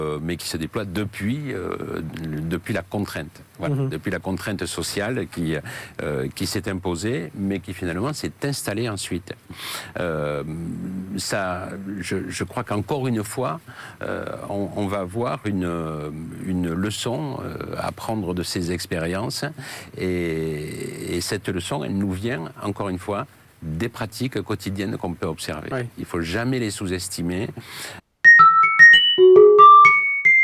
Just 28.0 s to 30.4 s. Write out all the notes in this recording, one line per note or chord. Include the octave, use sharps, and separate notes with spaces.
A#6
E6
C#7
A#6
F#7
F#4
G#4
D6
C#7
C7